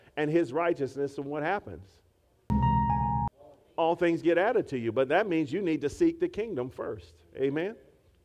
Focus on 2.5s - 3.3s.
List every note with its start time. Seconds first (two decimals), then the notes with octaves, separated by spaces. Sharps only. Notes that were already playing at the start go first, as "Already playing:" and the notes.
Already playing: C#2 C3 E3 G#3 A#5
2.63 A#5
2.90 G#5